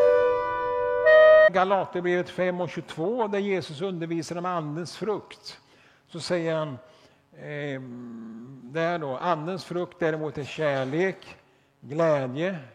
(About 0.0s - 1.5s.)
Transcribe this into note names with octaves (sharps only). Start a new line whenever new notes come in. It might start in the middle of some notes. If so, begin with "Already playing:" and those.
Already playing: B4 D5
D#5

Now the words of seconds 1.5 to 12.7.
Galaterbrevet 5 och 22 där Jesus undervisar om Andens frukt. Så säger han eh, där då, Andens frukt däremot är kärlek, glädje,